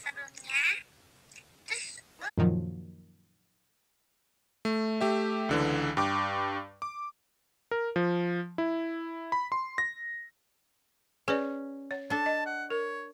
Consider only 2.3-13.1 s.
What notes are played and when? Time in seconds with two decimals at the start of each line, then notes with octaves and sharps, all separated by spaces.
2.38 F#2 A#2 D#3 F3 F#3
4.65 A3
5.01 A3 G4 E5
5.49 C#2 D3 E3
5.97 G2 G5 D6
6.82 D6
7.71 A#4
7.96 F3
8.58 E4
9.32 B5
9.52 C6
9.78 A#6
11.28 C#4 G#4 B4 D5
11.91 C#5
12.10 D4 A4 A5
12.26 D#5
12.46 F#5
12.70 A#4 C#5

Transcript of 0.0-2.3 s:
sebelumnya terus gue